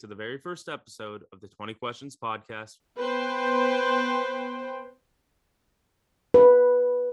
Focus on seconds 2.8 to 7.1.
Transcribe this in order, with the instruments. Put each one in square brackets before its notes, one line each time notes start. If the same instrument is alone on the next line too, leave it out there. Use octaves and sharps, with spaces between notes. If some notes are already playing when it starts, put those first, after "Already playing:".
[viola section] B3 B4 C5 G5
[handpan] B4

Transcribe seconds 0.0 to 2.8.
to the very first episode of the 20 Questions podcast